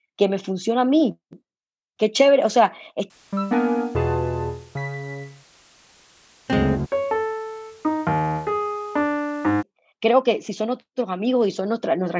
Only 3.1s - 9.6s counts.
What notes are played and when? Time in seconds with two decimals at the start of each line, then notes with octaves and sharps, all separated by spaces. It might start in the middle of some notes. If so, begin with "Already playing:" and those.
3.32 G3 E6
3.51 A#3 B3 D4 A#4 G#5
3.95 E2 B2 F4 G#4 B4 A5
4.75 C#3 B6
6.50 F#1 D2 G#3 C4
6.92 C#5
7.11 A4
7.85 D#4
8.07 D#2
8.47 G#4
8.95 D4
9.45 G#2